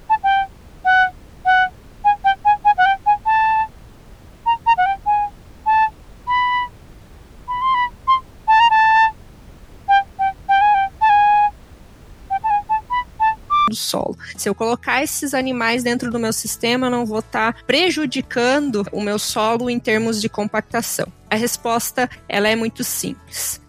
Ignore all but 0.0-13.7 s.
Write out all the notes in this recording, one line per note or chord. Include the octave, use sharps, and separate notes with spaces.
A5
G5
F#5
F#5
G#5
G5
G#5
G#5
F#5
G5
G#5
A5
A#5
A#5
F#5
G5
G#5
A5
B5
B5
C6
B5
C6
A5
A#5
A5
G5
G5
G5
G#5
G5
A5
G#5
G5
A5
G#5
A5
B5
A5
D6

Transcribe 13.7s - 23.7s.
do solo. Se eu colocar esses animais dentro do meu sistema, eu não vou estar tá prejudicando o meu solo em termos de compactação. A resposta ela é muito simples